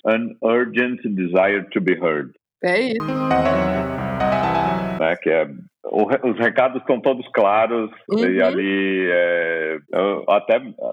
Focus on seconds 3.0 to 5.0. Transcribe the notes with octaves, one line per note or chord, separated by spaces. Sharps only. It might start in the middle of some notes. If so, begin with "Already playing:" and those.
Already playing: D#3 G#3 C6 D#6
C4
E2 D#5 F#5
C#5 E5
F#3
C3
C2
C2 D#5 F#5
E5 G#5
E3 F#5 A5
E5 G#5
F#3